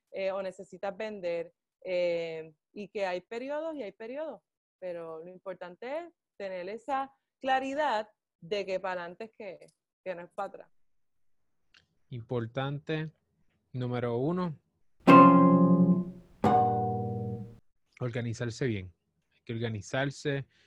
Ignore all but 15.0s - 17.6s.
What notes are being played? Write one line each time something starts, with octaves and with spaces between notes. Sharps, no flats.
B1 C3 F3 C#4 C5
G2 A#2 F#5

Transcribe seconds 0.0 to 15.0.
eh, o necesitas vender eh, y que hay periodos y hay periodos, pero lo importante es tener esa claridad de que para antes que, que no es para atrás. Importante, número uno,